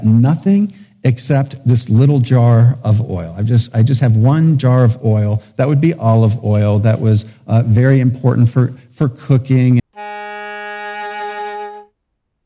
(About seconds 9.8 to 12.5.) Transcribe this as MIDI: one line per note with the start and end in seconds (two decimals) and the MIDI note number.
9.96 11.83 56
9.96 11.83 68